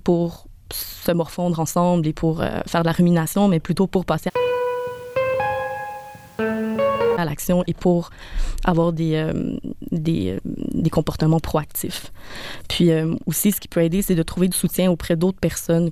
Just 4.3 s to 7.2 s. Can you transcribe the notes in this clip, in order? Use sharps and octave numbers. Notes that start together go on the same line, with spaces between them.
B4
C5
G#5
A3
C#5
A#4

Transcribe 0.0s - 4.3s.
pour se morfondre ensemble et pour euh, faire de la rumination, mais plutôt pour passer